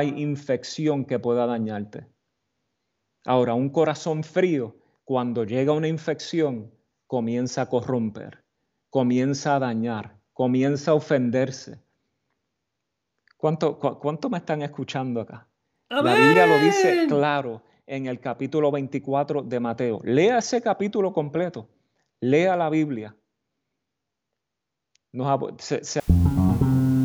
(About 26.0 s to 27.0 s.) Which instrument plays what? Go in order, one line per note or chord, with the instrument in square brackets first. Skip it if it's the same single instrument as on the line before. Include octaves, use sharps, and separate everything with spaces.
[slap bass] F2
C#3
F#2
A#2
C3